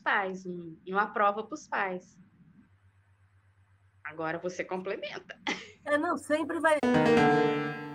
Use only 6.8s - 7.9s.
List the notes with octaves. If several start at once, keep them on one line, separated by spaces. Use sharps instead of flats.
B3
D#3
A#3
D3